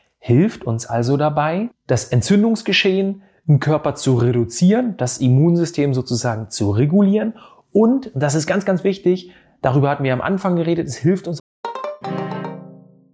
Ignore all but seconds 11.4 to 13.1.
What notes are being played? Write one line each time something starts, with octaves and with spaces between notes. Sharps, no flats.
A#4
C5
D5
C3 D#3 F#3 C4 G4
G4
A4
A#4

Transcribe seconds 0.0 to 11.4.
hilft uns also dabei, das Entzündungsgeschehen im Körper zu reduzieren, das Immunsystem sozusagen zu regulieren und, das ist ganz, ganz wichtig, darüber hatten wir am Anfang geredet, es hilft uns